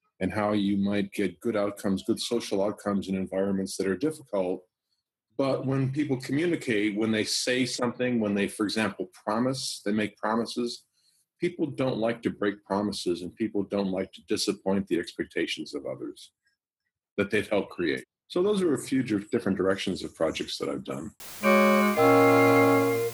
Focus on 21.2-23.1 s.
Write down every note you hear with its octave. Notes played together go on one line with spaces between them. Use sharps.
G#3 F#4 C#5 D6 G6 D7
A#2 C#4 F4 A#4 D#5 G5 E6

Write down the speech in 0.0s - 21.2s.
and how you might get good outcomes, good social outcomes in environments that are difficult. But when people communicate, when they say something, when they, for example, promise, they make promises, people don't like to break promises and people don't like to disappoint the expectations of others that they've helped create. So those are a few different directions of projects that I've done.